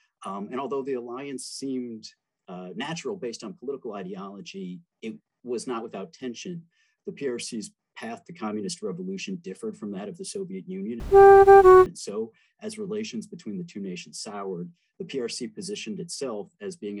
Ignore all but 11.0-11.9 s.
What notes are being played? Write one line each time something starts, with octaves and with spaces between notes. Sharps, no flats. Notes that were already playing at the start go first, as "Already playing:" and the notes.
G4
G4
F#4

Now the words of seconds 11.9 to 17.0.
And so, as relations between the two nations soured, the PRC positioned itself as being